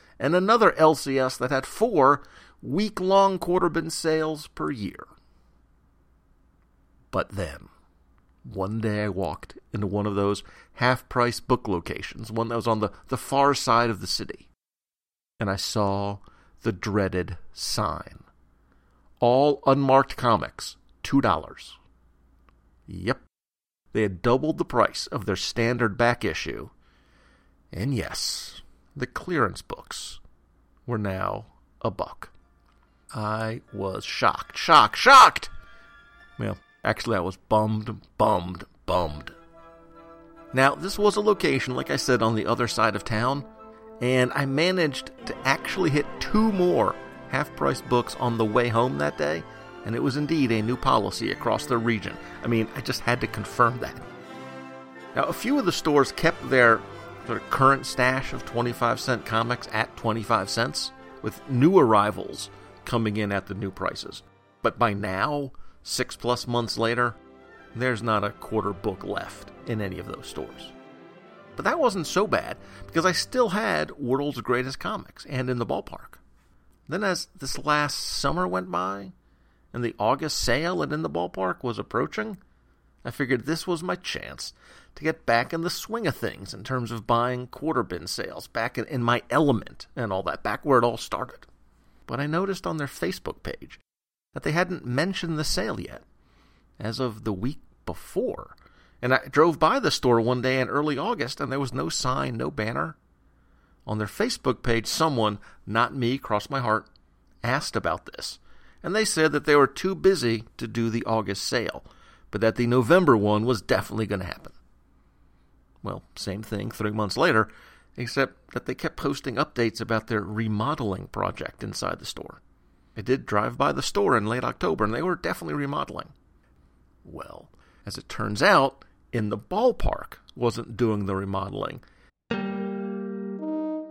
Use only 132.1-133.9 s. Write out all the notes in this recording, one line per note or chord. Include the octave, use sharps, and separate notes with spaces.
G3 A#3
D#4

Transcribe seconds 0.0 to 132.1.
and another LCS that had four week long quarter bin sales per year. But then, one day I walked into one of those half price book locations, one that was on the, the far side of the city, and I saw the dreaded sign. All unmarked comics, $2. Yep, they had doubled the price of their standard back issue. And yes, the clearance books were now a buck. I was shocked, shocked, shocked! Well, actually, I was bummed, bummed, bummed. Now, this was a location, like I said, on the other side of town, and I managed to actually hit two more half price books on the way home that day, and it was indeed a new policy across the region. I mean, I just had to confirm that. Now, a few of the stores kept their sort of current stash of 25 cent comics at 25 cents, with new arrivals coming in at the new prices. But by now, six plus months later, there's not a quarter book left in any of those stores. But that wasn't so bad, because I still had World's Greatest Comics and in the ballpark. Then, as this last summer went by, and the August sale at In the Ballpark was approaching, I figured this was my chance to get back in the swing of things in terms of buying quarter bin sales, back in, my element and all that, back where it all started. But I noticed on their Facebook page that they hadn't mentioned the sale yet, as of the week before. And I drove by the store one day in early August, and there was no sign, no banner. On their Facebook page, someone, not me, crossed my heart, asked about this, and they said that they were too busy to do the August sale but that the November one was definitely going to happen. Well, same thing three months later, except that they kept posting updates about their remodeling project inside the store. I did drive by the store in late October, and they were definitely remodeling. Well, as it turns out, in the ballpark wasn't doing the remodeling.